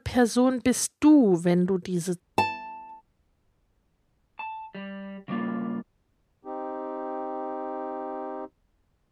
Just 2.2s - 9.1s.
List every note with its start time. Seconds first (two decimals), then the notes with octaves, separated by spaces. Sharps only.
2.38 A5
4.39 A5
4.75 G3
5.28 C#3 G3 A#3 F4
6.45 C4 D#4 G4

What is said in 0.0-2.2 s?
Person bist du, wenn du diese